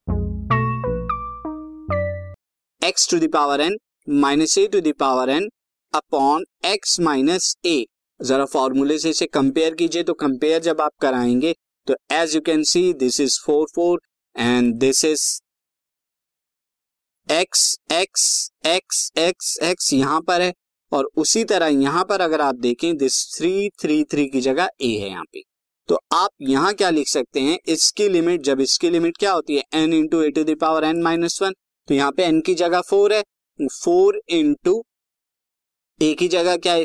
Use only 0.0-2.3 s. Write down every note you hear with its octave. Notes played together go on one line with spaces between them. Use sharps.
B1 F2 G#3
B2 A3 C#6 A#6 E7
A#1 B4
D6
D#4
F#2 D5 B6